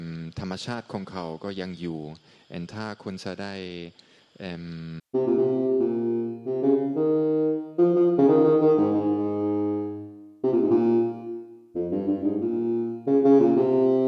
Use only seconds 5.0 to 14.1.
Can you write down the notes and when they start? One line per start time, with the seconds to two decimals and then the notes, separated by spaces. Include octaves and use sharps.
5.14 C3
5.26 A#2
5.38 C3
5.80 A#2
6.46 C3
6.62 C#3
6.96 D#3
7.79 F3
7.95 F3
8.18 C#3
8.28 D#3
8.44 D#3
8.61 D#3
8.78 G#2
8.95 G#2
10.43 C3
10.52 A#2
10.62 G#2
10.71 A#2
11.75 F2
11.92 G2
12.08 G2
12.24 G#2
12.41 A#2
13.07 C#3
13.24 C#3
13.40 A#2
13.57 C3